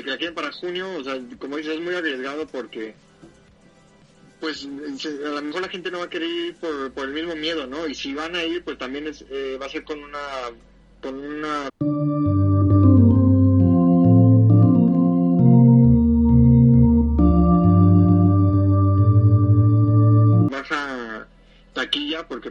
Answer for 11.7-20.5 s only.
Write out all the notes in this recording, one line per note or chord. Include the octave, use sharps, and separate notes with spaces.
D3 D4
G2
G2 D4
C4
A#3
G2 C4
F3
A2
F3 D4
C4
A#3
C4
F3
C3 A#3
D2
C3
D2
F3 D4
G2
G2
G2
A2
A2
A2
F3